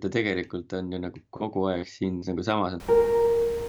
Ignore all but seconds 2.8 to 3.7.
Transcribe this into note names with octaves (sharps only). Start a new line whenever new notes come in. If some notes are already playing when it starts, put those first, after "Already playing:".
A#4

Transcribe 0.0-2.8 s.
ta tegelikult on ju nagu kogu aeg siin nagu samas,